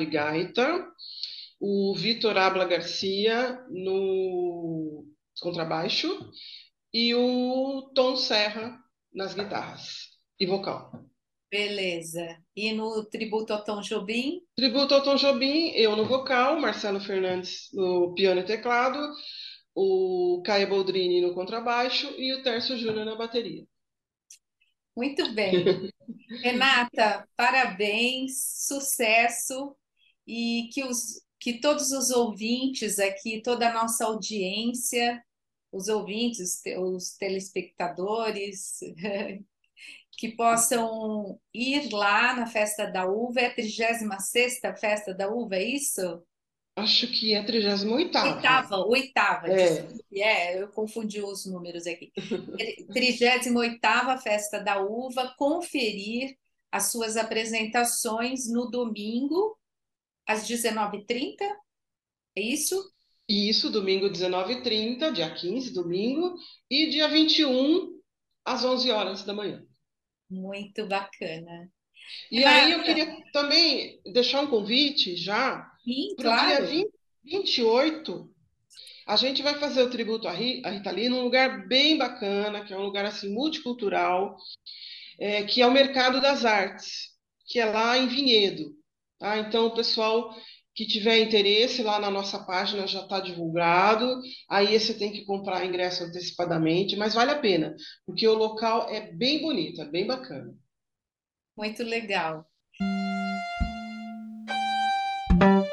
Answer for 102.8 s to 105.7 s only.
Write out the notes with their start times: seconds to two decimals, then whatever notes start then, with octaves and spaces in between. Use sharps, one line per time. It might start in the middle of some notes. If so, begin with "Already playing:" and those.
Already playing: G3 F5
103.61 A3
104.51 G5
105.30 F3
105.40 G3 D5